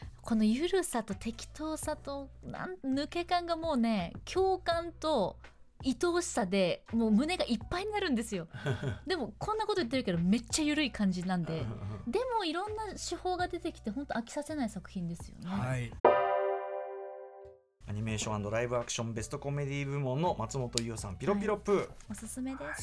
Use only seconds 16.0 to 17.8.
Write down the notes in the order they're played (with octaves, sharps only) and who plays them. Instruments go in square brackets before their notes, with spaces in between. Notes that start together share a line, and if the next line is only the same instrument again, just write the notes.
[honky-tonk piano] G4 C5 D5 F5 B5 D#6